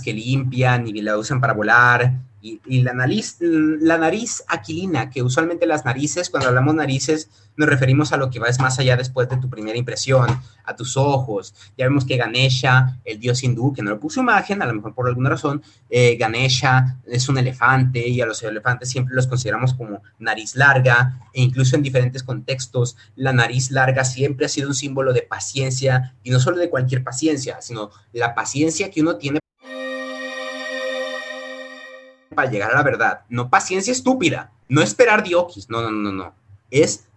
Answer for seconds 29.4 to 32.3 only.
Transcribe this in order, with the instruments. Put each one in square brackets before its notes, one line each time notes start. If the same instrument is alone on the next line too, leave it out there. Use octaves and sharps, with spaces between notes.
[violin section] C4 D#5 D6 A#6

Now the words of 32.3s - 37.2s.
para llegar a la verdad, no paciencia estúpida, no esperar diokis, no, no, no, no, es